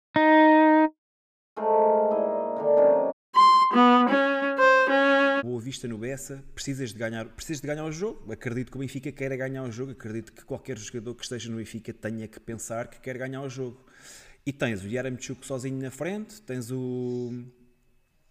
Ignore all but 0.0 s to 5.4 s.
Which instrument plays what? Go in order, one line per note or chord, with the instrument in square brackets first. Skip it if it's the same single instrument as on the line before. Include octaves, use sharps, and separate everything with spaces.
[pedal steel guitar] D#4
[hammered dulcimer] G#3 A3 A#4 C5
A#2 D#4 E4 D#5
D3 D#3 D4
C3 F#3 C#4 D#4
[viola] C6
B3
C#4
C5
C#4